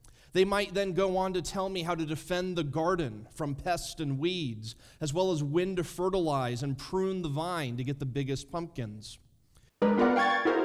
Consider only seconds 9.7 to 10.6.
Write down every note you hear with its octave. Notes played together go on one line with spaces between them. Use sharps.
G#3 D4 A#4 B4
B3 F4 A#4 B4 D5 F#5
F5 G5 C#6 G#6 A6
E4 F#4 G#4 A#4 C5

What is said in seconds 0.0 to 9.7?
They might then go on to tell me how to defend the garden from pests and weeds, as well as when to fertilize and prune the vine to get the biggest pumpkins.